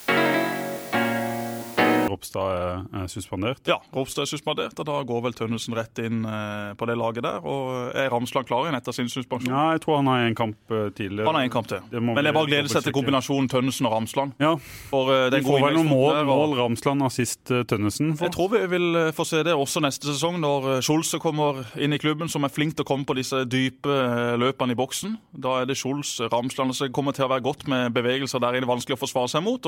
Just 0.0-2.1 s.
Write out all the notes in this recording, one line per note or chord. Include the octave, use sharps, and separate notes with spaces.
C#3 F#3 A#3 C#4 F#4
E4
D#4
E4
A#2 A#3 C#4 F#4
A#2 F#3 B3 D#4 G#4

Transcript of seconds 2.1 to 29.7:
Ropstad er, er, suspendert? Ja, Ropstad er suspendert, og da går vel Tønnesen rett inn eh, på det laget der. og Er Ramsland klar igjen etter sin suspensjon? Ja, jeg tror han har en kamp eh, tidligere. Han har en kamp til. Men det er bare å glede seg til kombinasjonen Tønnesen og Ramsland. Ja, for uh, Vi får vel noen mål, der, og... mål Ramsland og sist uh, Tønnesen? For. Jeg tror vi vil få se det også neste sesong, når Skjolse kommer inn i klubben, som er flink til å komme på disse dype løpene i boksen. Da er det Scholz, Ramsland som kommer til til å være godt med bevegelser der er det vanskelig å forsvare seg mot.